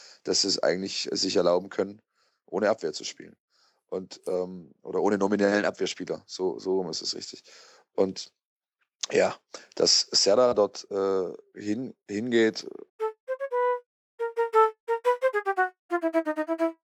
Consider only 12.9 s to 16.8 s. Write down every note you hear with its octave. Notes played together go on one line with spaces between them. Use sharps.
A4
C5
C#5
B4
A#4
A#4
A4
A#4
B4
C5
G#4
G4
F#4
F4
E4
E4
D#4
D#4
E4
E4